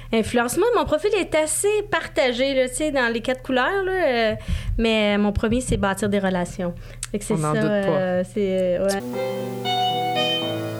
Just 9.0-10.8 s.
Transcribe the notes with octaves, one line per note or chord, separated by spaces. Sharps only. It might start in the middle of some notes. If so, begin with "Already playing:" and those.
Already playing: B2
G3 C5
B2
G3 F#5
E3
E3 D#5
A2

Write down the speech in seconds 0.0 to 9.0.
influence. Moi, mon profil est assez partagé, là, tu sais, dans les quatre couleurs, là, euh, mais mon premier, c'est bâtir des relations. Fait que c'est On n'en ça. doute pas. euh, c'est, euh, Tu ouais.